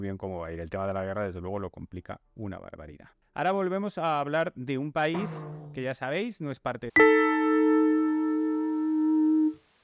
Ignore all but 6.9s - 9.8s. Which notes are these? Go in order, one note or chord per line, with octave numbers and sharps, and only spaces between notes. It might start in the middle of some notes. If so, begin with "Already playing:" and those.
D#4 A4 B6